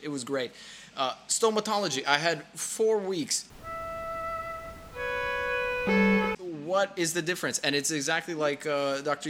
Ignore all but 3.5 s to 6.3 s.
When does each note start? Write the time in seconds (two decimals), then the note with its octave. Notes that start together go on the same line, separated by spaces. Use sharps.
3.64 E5
4.97 B4 C#5
5.87 G3 A4 C#5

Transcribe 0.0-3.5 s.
It was great. Uh, stomatology, I had four weeks.